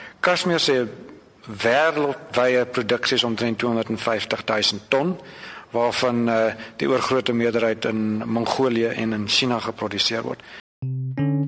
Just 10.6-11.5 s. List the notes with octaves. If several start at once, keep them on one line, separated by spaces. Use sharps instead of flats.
C3
D3 C#4